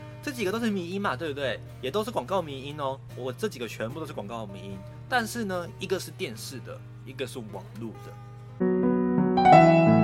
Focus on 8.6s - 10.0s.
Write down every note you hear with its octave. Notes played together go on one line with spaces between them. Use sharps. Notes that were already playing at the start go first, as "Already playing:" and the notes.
Already playing: F#3 B3
B3
F#3
G5
F#5
E3 E5
A2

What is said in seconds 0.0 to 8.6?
这几个都是迷音嘛，对不对？也都是广告迷音哦。我这几个全部都是广告迷音，但是呢，一个是电视的，一个是网络的。